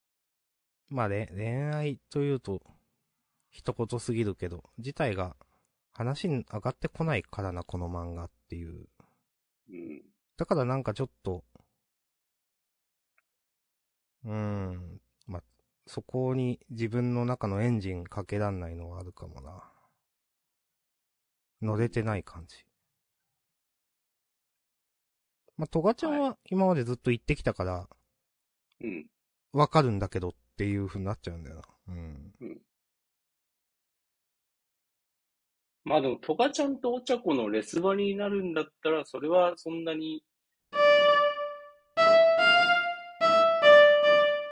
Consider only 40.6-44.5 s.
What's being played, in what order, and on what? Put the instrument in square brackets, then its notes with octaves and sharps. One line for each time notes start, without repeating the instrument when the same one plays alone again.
[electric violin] D5
E5
F5
E5
D5
D5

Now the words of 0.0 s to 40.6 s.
まあ、れ恋愛というと、一言すぎるけど、自体が話に上がってこないからな、この漫画っていう。うん。だからなんかちょっと、うーん。まあ、そこに自分の中のエンジンかけらんないのはあるかもな。乗れてない感じ。まあ、トガちゃんは今までずっと言ってきたから、うん。わかるんだけどっていう風になっちゃうんだよな。うん。まあでも、トガちゃんとお茶子のレスバリになるんだったら、それはそんなに、